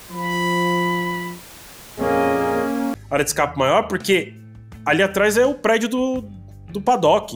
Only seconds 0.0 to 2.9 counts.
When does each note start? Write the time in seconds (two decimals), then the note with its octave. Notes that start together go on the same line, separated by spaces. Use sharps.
0.11 F3 B5
1.98 F2 A#2 A#3 C#4 G#4 D#5